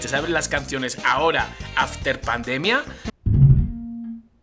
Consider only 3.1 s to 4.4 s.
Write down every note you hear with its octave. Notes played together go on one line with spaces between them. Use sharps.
G#2
C#3
B2
G#3
A#3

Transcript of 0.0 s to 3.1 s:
te sabes las canciones ahora, after pandemia,